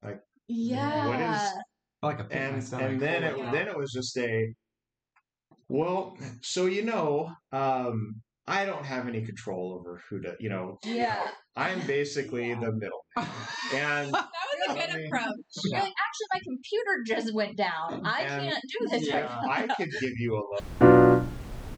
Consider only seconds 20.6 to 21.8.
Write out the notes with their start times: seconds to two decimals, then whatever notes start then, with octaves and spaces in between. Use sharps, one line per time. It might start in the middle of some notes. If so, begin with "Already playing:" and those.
20.81 B2 F#3 B3 D4 F4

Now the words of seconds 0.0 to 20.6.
Like, Yeah. What is- like a and myself. and then it Yeah. then it was just a well so you know um i don't have any control over who to you know Yeah. i'm basically Yeah. the middle and That was a good mean, approach. You're like, actually, my computer just went down. I And- can't do this Yeah. right i could give you a